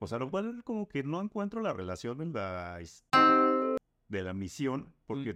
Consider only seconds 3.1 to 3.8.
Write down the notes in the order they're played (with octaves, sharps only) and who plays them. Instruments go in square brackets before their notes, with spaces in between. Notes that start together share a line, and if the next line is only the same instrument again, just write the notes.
[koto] C4 [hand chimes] D#4 G4 C5 D#5 F#5
[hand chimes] A4 C5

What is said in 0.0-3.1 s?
O sea, lo cual como que no encuentro la relación de la,